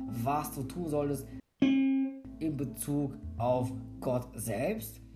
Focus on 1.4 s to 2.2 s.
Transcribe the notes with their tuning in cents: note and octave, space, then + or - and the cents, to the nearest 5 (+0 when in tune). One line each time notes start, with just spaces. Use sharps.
C4 +45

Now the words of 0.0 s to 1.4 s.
was du tun solltest